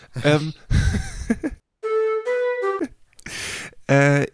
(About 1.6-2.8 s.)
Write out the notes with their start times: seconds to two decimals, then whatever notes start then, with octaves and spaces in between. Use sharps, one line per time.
1.83 A4
2.26 B4
2.62 G4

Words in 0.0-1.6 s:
ähm,